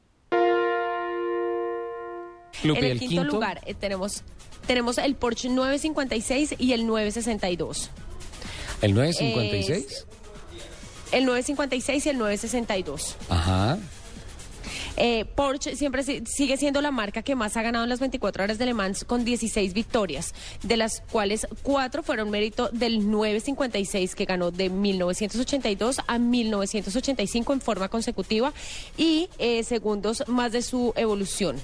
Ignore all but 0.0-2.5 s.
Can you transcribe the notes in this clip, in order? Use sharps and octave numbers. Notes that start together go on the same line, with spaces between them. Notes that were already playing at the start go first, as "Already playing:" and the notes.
F4 A#4 F5